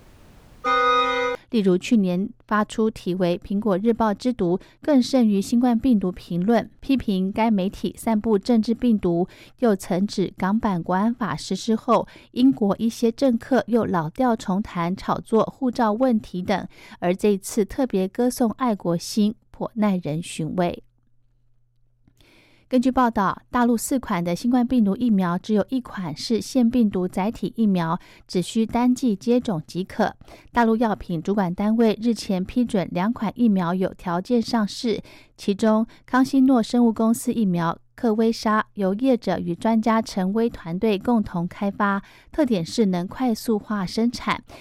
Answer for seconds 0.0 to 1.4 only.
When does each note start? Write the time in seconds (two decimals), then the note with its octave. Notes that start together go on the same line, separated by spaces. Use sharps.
0.64 C4 B4 D#6